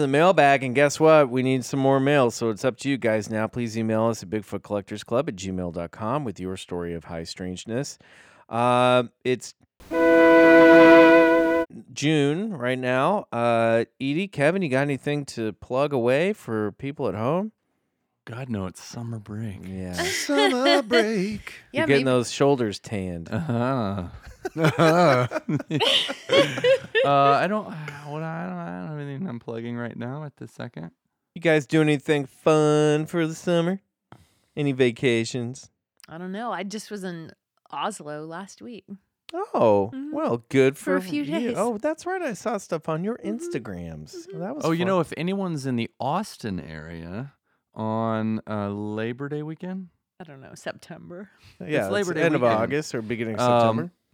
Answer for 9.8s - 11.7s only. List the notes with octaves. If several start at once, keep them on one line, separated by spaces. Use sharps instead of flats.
E4 B4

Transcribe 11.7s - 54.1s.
June right now. Uh, Edie, Kevin, you got anything to plug away for people at home? God, no, it's summer break. Yeah. Summer break. Yeah. You're getting maybe- those shoulders tanned. Uh-huh. uh, I don't. What I don't. I don't have anything I'm plugging right now at this second. You guys doing anything fun for the summer? Any vacations? I don't know. I just was in Oslo last week. Oh, Mhm. well, good for, For a few you. days. Oh, that's right. I saw stuff on your Mhm. Instagrams. That was Oh, you know, if anyone's in the Austin area on uh, Labor Day weekend, I don't know, September. yeah, it's Labor it's Day end of. August or beginning of Um, September.